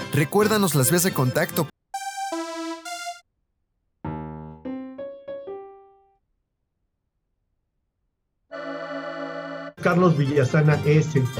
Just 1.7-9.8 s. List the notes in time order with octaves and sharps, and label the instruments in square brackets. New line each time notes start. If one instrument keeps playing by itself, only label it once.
[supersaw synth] G5
E4
F5
[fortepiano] D#2
C4
C#5
C#5
G4
[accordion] E3 C#4 D5 E5 F#6